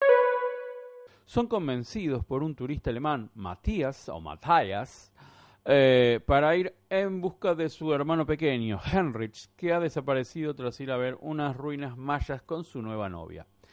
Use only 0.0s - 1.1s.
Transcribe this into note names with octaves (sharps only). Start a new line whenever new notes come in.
C#5
B4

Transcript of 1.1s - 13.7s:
son convencidos por un turista alemán, Matías o Matthias, eh, para ir en busca de su hermano pequeño, Heinrich, que ha desaparecido tras ir a ver unas ruinas mayas con su nueva novia.